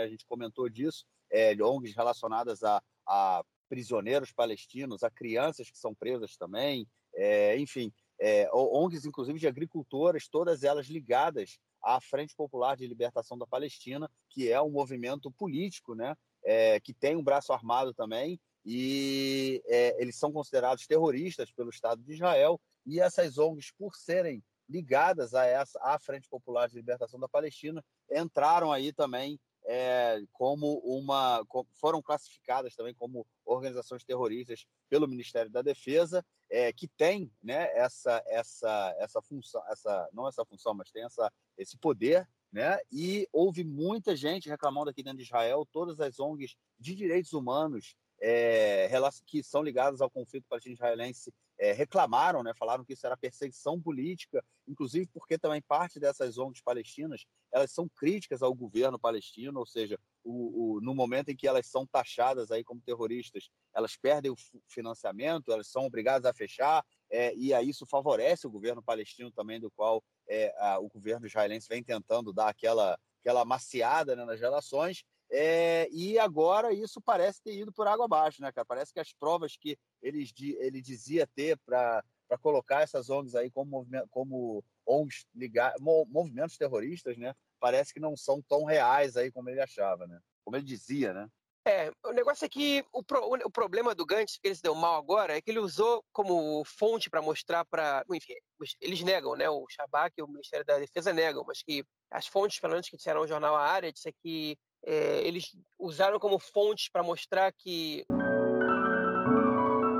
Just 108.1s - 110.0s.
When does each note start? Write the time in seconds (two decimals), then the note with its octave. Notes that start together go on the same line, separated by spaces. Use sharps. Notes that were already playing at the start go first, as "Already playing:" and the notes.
Already playing: B2 F#3 A3 C#4
108.19 G6
108.61 F#6
108.68 E6
108.77 D6
108.85 G6
108.93 F#6
109.04 E6
109.15 E6
109.26 B2 A3 C#4 C#6
109.37 D6
109.47 C#6
109.58 B5
109.66 C#6
109.82 E6